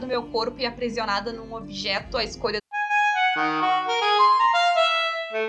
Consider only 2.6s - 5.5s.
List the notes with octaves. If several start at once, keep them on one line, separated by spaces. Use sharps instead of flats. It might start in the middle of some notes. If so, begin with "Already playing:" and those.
G#5
G#5
F#5
D#3
F#4
A#4
G#4
C6
A#5
F5
E5
A3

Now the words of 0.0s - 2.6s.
do meu corpo e aprisionada num objeto, a escolha